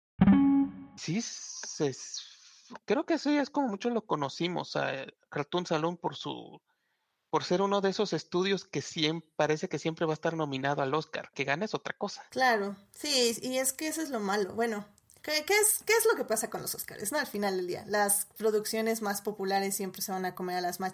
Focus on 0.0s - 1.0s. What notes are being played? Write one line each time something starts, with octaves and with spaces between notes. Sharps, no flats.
F#3
G3
C#4